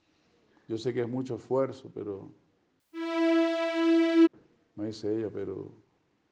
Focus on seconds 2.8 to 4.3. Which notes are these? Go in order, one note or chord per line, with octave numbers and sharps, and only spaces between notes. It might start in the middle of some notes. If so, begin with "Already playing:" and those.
E4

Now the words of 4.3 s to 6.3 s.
me dice ella, pero